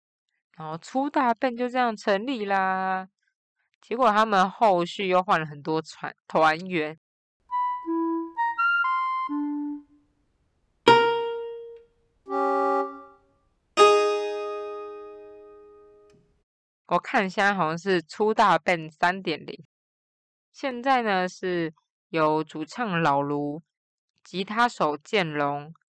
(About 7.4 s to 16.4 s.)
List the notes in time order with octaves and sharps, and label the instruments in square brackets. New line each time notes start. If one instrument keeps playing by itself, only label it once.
[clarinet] B5
E4
A#5
F6
C6
D4
[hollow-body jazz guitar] A#4
[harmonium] C#4 G4
[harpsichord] D#4 G#4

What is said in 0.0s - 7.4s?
然后出大笨就这样成立啦。结果他们后续又换了很多团团员，